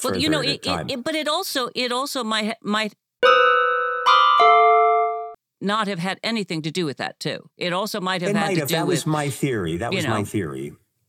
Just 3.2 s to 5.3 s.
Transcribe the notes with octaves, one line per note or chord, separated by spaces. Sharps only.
B4 C5 D#6 E6
B5 C6 D6 D#6 F6
A4 F5 D6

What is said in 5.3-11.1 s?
not have had anything to do with that too. It also might have it had might to have. do that with, was my theory. That was know, my theory.